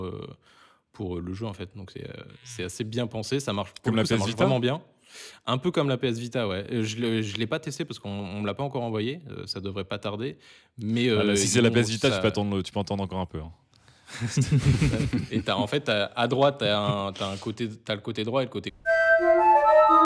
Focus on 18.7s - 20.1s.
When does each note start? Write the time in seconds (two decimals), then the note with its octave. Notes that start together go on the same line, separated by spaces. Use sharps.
18.87 E5 G6
19.18 F4 E5
19.38 A5
19.54 D5
19.66 D#5 A5 A#5 E6
19.88 E4 D#6